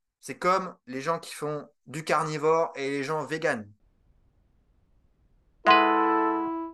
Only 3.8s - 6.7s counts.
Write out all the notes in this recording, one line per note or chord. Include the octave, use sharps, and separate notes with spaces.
G#3 E4 A4 B4 E5 F#5 C6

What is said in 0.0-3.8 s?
C'est comme les gens qui font du carnivore et les gens véganes.